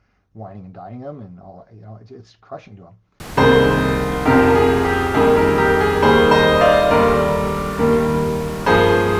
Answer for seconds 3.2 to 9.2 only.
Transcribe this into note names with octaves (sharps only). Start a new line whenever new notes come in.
C2 C3 D#3 A#3 G#4 C5
F2 C3 F3 G4 A#4
A#4
G#4
G4
F2 D#3 G3 A#3 G#4
G4 A#4
G4 A#4
G#4
D#2 D#3 G3 A#3 G#4 C5
C5 D#5
D#5
D5 F5
D#2 D3 G3 A#4 D5
D#2 D#3 G3 A#3
G2 F3 A#3 G#4 C5
G#4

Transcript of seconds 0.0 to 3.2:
wining and dining them and all, you know, it's, it's crushing to them.